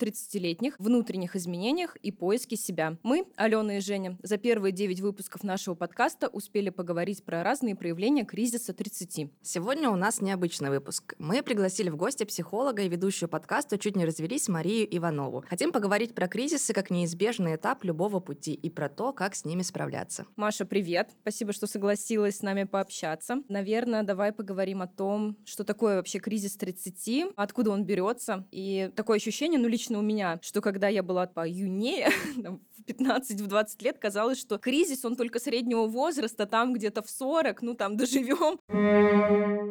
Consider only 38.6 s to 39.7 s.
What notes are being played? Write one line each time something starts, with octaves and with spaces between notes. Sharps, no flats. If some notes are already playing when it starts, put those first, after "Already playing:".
G#3